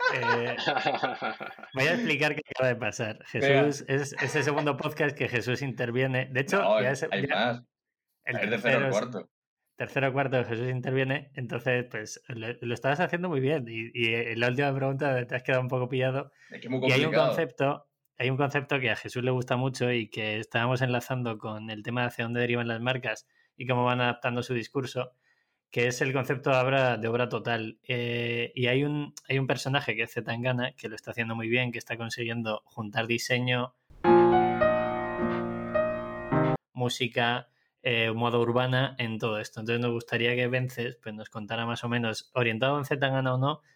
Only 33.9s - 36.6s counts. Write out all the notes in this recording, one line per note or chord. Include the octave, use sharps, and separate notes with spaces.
A#2 F3 G#5
F#5
D#5
A#2 F3
D#5
C3 D#3